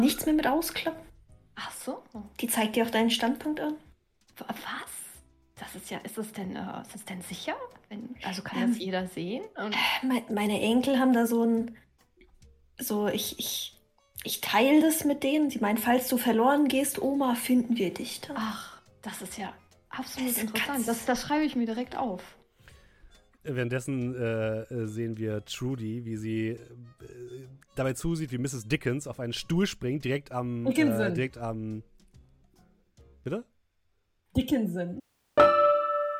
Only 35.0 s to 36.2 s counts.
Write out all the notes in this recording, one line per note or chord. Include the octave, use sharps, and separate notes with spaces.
D5 E6